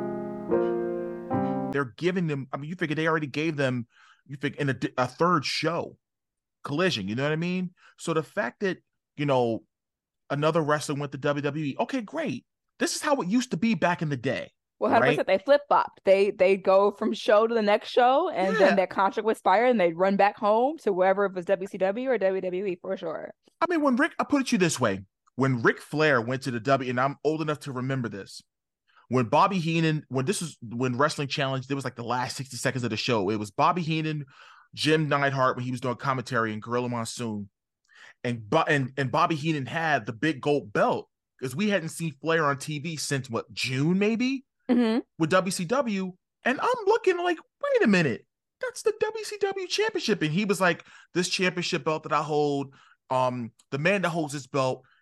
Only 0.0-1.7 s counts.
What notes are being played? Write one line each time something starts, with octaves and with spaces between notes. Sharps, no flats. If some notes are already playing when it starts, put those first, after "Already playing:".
Already playing: C3 F3 G#3
F3 A#3 F4 C5
C#3 G3 C4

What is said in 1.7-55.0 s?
They're giving them. I mean, you figure they already gave them. You think in a, a third show, Collision. You know what I mean? So the fact that you know another wrestler went to WWE. Okay, great. This is how it used to be back in the day. Well, hundred percent. They flip flop. They they go from show to the next show, and yeah. then their contract would expire, and they'd run back home to wherever it was WCW or WWE for sure. I mean, when Ric, I put it to you this way: when Ric Flair went to the W, and I'm old enough to remember this, when Bobby Heenan, when this was when Wrestling Challenge, there was like the last sixty seconds of the show. It was Bobby Heenan, Jim Neidhart when he was doing commentary, and Gorilla Monsoon, and and and Bobby Heenan had the big gold belt because we hadn't seen Flair on TV since what June maybe mm-hmm. with WCW. And I'm looking like, wait a minute, that's the WCW championship. And he was like, this championship belt that I hold, um, the man that holds this belt